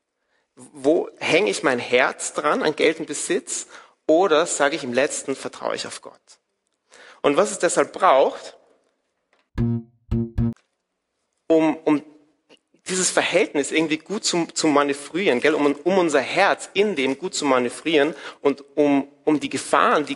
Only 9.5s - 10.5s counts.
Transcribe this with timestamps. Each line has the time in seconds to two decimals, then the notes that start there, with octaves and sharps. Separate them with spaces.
9.58 A#2
10.11 A#2
10.38 A#2